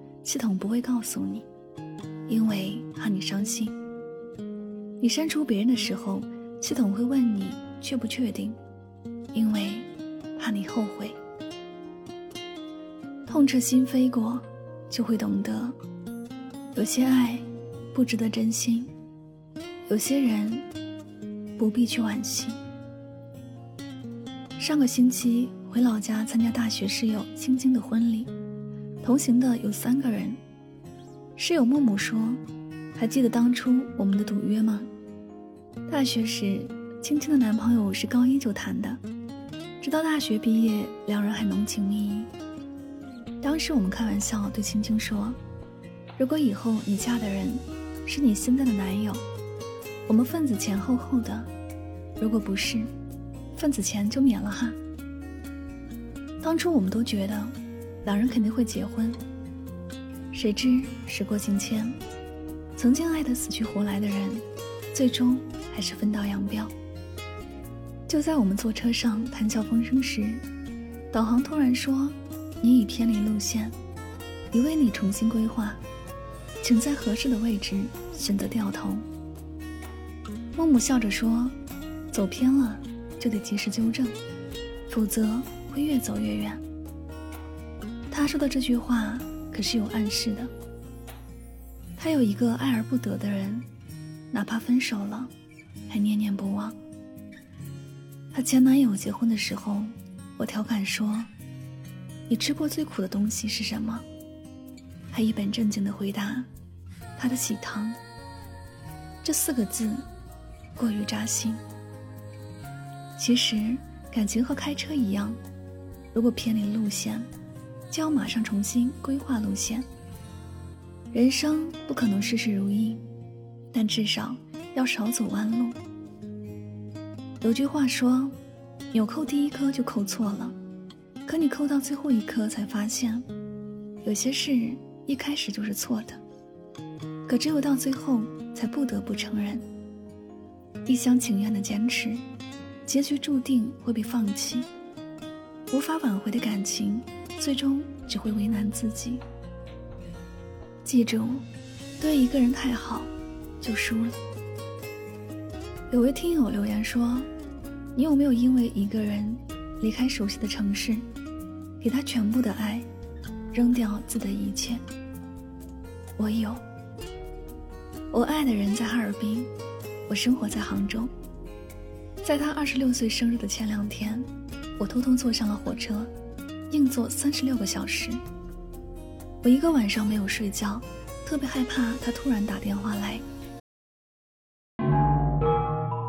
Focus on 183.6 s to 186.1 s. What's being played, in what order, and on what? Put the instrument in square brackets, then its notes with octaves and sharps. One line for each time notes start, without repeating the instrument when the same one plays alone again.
[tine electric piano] D3 D#3 A#3 [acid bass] A3 [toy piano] C#4 F#4
[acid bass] A1 [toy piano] C#4 D4
[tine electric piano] A#2 [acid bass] D#3 [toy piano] A#4 G#5 D6
[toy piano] B5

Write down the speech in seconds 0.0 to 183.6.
系统不会告诉你，因为怕你伤心；你删除别人的时候，系统会问你确不确定，因为怕你后悔。”痛彻心扉过，就会懂得，有些爱不值得真心，有些人不必去惋惜。上个星期回老家参加大学室友青青的婚礼，同行的有三个人。室友木木说：“还记得当初我们的赌约吗？大学时，青青的男朋友是高一就谈的，直到大学毕业，两人还浓情蜜意。”当时我们开玩笑对青青说：“如果以后你嫁的人是你现在的男友，我们份子钱厚厚的；如果不是，份子钱就免了哈。”当初我们都觉得两人肯定会结婚，谁知时过境迁，曾经爱得死去活来的人，最终还是分道扬镳。就在我们坐车上谈笑风生时，导航突然说。你已偏离路线，已为你重新规划，请在合适的位置选择掉头。木木笑着说：“走偏了就得及时纠正，否则会越走越远。”他说的这句话可是有暗示的。他有一个爱而不得的人，哪怕分手了，还念念不忘。和前男友结婚的时候，我调侃说。你吃过最苦的东西是什么？他一本正经的回答：“他的喜糖。”这四个字过于扎心。其实感情和开车一样，如果偏离路线，就要马上重新规划路线。人生不可能事事如意，但至少要少走弯路。有句话说：“纽扣第一颗就扣错了。”可你扣到最后一颗，才发现，有些事一开始就是错的。可只有到最后，才不得不承认，一厢情愿的坚持，结局注定会被放弃。无法挽回的感情，最终只会为难自己。记住，对一个人太好，就输了。有位听友留言说：“你有没有因为一个人离开熟悉的城市？”给他全部的爱，扔掉自的一切。我有，我爱的人在哈尔滨，我生活在杭州。在他二十六岁生日的前两天，我偷偷坐上了火车，硬坐三十六个小时。我一个晚上没有睡觉，特别害怕他突然打电话来，